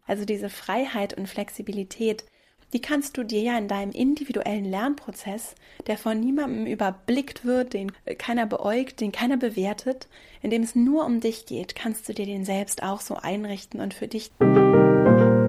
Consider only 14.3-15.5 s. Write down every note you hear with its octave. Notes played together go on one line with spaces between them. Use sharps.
C3 D#3 G3 G4
G4
C3 D#3 G3 A#4
A#2 G3 C5
A#4